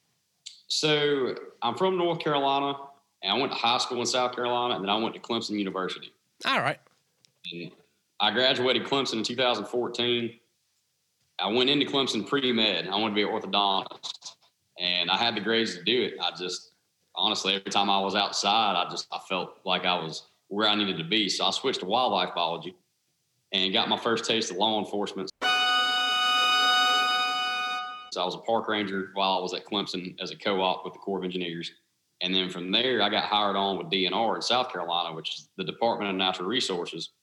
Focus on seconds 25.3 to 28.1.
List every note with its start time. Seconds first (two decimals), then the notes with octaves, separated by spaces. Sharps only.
25.42 F#5 D#6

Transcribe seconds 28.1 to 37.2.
So I was a park ranger while I was at Clemson as a co-op with the Corps of Engineers. And then from there, I got hired on with DNR in South Carolina, which is the Department of Natural Resources.